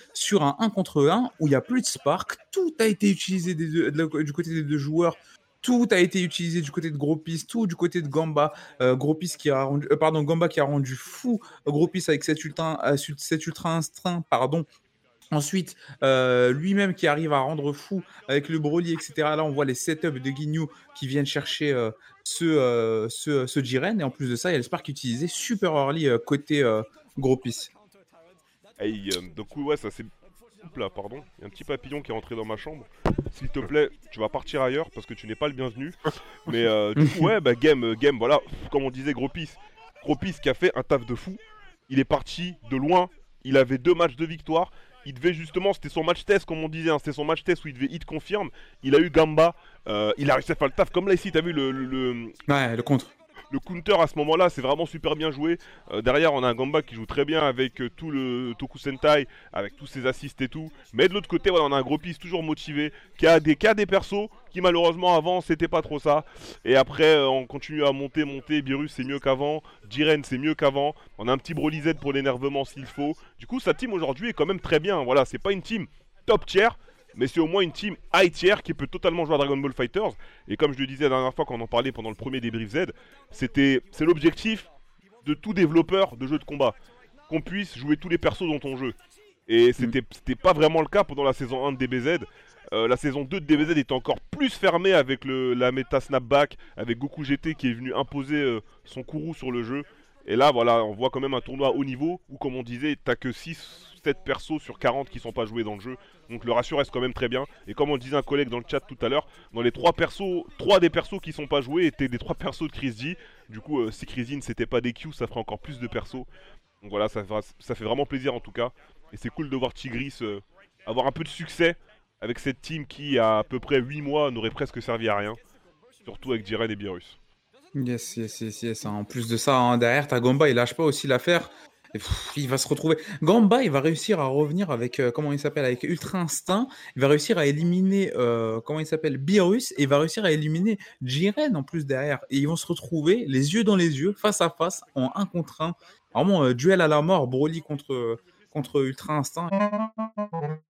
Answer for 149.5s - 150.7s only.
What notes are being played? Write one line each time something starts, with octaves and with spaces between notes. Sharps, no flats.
G3
G#3
G#3
A3
A3
G#3
E3
D3
D#3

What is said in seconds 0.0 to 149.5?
sur un 1 contre 1 où il y a plus de spark. Tout a été utilisé du côté des deux joueurs. Tout a été utilisé du côté de Gros Pisse, tout du côté de Gamba. Euh, qui a rendu, euh, pardon, Gamba qui a rendu fou Gros Pisse avec cet ultra, cet ultra instinct, pardon, Ensuite, euh, lui-même qui arrive à rendre fou avec le Broly, etc. Là, on voit les setups de Guignou qui viennent chercher euh, ce, euh, ce, ce Jiren. Et en plus de ça, il y a le Spark utilisé super early côté gros. Hey, donc ouais, ça c'est. Là, pardon. Il y a un petit papillon qui est rentré dans ma chambre. S'il te plaît, tu vas partir ailleurs parce que tu n'es pas le bienvenu. Mais du coup, ouais, bah game, game, voilà. Comme on disait, Gros Pisse. Gros Pisse qui a fait un taf de fou. Il est parti de loin. Il avait deux matchs de victoire. Il devait justement, c'était son match test, comme on disait, hein, c'était son match test où il devait hit confirme. Il a eu Gamba. euh, il a réussi à faire le taf. Comme là ici, t'as vu le, le- le, Ouais, le contre. le counter à ce moment-là, c'est vraiment super bien joué. Euh, derrière, on a un Gamba qui joue très bien avec euh, tout le Toku Sentai, avec tous ses assists et tout. Mais de l'autre côté, voilà, on a un gros piste toujours motivé, qui a des, qui a des persos qui malheureusement avant c'était pas trop ça. Et après, euh, on continue à monter, monter. Beerus c'est mieux qu'avant, Jiren c'est mieux qu'avant. On a un petit Broly Z pour l'énervement s'il faut. Du coup, sa team aujourd'hui est quand même très bien. Voilà, c'est pas une team top tier. Mais c'est au moins une team high tier qui peut totalement jouer à Dragon Ball Fighters. Et comme je le disais la dernière fois quand on en parlait pendant le premier débrief Z, c'était c'est l'objectif de tout développeur de jeux de combat qu'on puisse jouer tous les persos dans ton jeu. Et c'était c'était pas vraiment le cas pendant la saison 1 de DBZ. Euh, la saison 2 de DBZ était encore plus fermée avec le, la méta snapback, avec Goku GT qui est venu imposer euh, son courroux sur le jeu. Et là, voilà, on voit quand même un tournoi haut niveau où, comme on disait, t'as que 6, 7 persos sur 40 qui sont pas joués dans le jeu. Donc le ratio reste quand même très bien. Et comme on disait un collègue dans le chat tout à l'heure, dans les 3 persos, 3 des persos qui sont pas joués étaient des 3 persos de Chris G. Du coup, euh, si Chris G ne s'était pas des Q, ça ferait encore plus de persos. Donc voilà, ça, ça fait vraiment plaisir en tout cas. Et c'est cool de voir Tigris euh, avoir un peu de succès avec cette team qui, à peu près 8 mois, n'aurait presque servi à rien. Surtout avec Jiren et Beerus. Yes, yes, yes, yes. En plus de ça, hein, derrière, t'as Gamba, il lâche pas aussi l'affaire. Il va se retrouver. Gamba, il va réussir à revenir avec, euh, comment il s'appelle, avec Ultra Instinct. Il va réussir à éliminer, euh, comment il s'appelle, Beerus. Et il va réussir à éliminer Jiren en plus derrière. Et ils vont se retrouver les yeux dans les yeux, face à face, en un contre un. Vraiment, duel à la mort, Broly contre, contre Ultra Instinct.